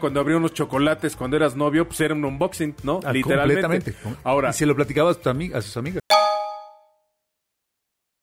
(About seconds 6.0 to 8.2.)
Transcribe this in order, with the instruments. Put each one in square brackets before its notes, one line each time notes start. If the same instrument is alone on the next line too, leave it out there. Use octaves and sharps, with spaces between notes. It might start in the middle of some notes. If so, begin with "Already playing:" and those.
[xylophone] D#5 G#5 A5 D#6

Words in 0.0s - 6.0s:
cuando abrió unos chocolates cuando eras novio, pues era un unboxing, ¿no? Ah, Literalmente. completamente. Ahora, y se lo platicaba a, ami- a sus amigas.